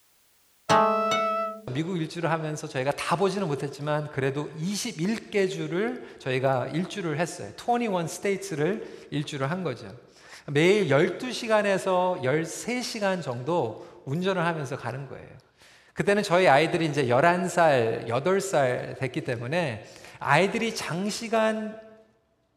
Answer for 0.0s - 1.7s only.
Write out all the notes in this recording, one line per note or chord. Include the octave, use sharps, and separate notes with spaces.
G#3 A3 E5
F#5